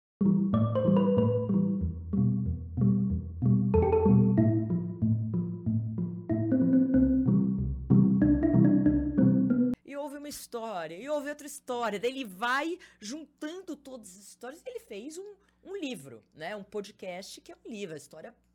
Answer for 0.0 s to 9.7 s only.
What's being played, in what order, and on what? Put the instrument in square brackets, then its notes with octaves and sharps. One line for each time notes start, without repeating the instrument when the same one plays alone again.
[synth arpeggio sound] E3 G3
A2 D5
C5
E3 G3
B4
A2 B4
E3 G3
E2
B2 G3
E2
B2 G3
E2
B2 G3
E2 A4
G4
A4
B2 G3
A2 E4
F3
A2
F3
A2
F3
A2 E4
C4
F3
C4
C2 C4
C3 E3 G3
C2
C3 E3 G3
C2 D4
E4
C3 E3 G3
D4
C2 D4
C3 E3 G3 C4
B3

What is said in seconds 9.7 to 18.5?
E houve uma história, e houve outra história. Daí ele vai juntando todas as histórias. Ele fez um, um livro, né? Um podcast que é um livro, a história